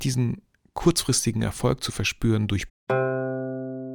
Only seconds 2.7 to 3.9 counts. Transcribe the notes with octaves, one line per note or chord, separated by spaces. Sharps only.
C3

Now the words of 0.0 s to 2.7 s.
diesen kurzfristigen Erfolg zu verspüren durch